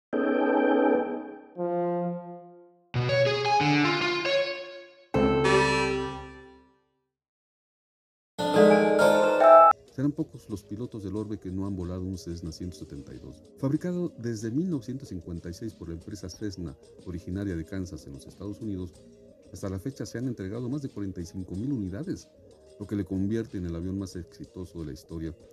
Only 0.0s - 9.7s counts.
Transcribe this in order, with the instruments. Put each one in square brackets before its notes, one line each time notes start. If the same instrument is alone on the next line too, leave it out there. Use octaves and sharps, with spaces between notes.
[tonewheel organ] B3 C#4 D#4 G#4 A4 G5
[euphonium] F3
[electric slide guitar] B2
C#5
G#4
G#5
D3
F4
F4
C#5
[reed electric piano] C#2 C4 G5 [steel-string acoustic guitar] A4
[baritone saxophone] G3
[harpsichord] F2 D4
[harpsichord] D#3 G#3 [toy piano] A4 D5 F5
[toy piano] G#5 A5
[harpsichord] D#4 F4 A4 [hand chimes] C5 D5 F6
[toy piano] B4 A#5
[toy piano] E5 [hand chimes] G5 G#5 E6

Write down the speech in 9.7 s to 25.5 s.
serán pocos los pilotos del orbe que no han volado un Cessna 172. Fabricado desde 1956 por la empresa Cessna, originaria de Kansas en los Estados Unidos, hasta la fecha se han entregado más de 45 mil unidades, lo que le convierte en el avión más exitoso de la historia,